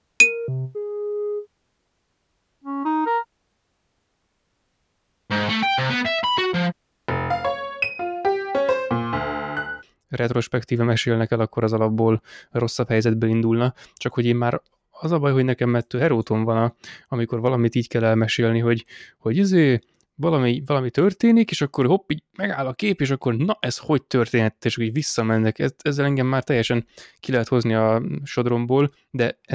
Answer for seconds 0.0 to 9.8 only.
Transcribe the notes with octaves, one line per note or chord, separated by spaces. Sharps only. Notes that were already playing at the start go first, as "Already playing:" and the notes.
A#4 D#7
C3
G#4
C#4
D#4
A#4
G#2
A3
G5
C3
B3
E5
B5
F#4
F3
F1
F5
C#5
D#7
F4
G4
C#4
C5
A#2
D2
F#6